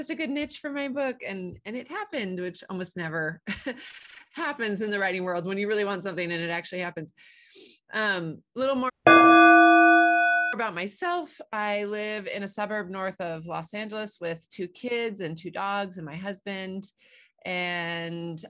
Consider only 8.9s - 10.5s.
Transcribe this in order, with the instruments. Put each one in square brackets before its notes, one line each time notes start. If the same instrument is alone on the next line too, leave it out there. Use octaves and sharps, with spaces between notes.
[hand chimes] E4 D6 G#6 [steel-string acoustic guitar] F5 [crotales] F#6 D#7